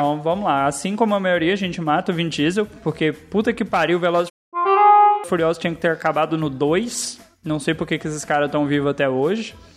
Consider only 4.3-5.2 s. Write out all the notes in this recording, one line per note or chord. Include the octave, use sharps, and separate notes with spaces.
F4
G4
G#4